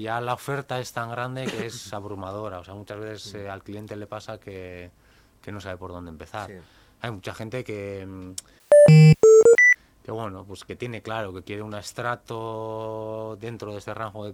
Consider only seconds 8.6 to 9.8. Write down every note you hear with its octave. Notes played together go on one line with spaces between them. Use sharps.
D5
D#3
A4
A#4
B6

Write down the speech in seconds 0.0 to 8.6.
Ya la oferta es tan grande que es abrumadora. O sea, muchas veces eh, al cliente le pasa que, que no sabe por dónde empezar. Sí. Hay mucha gente que, mm,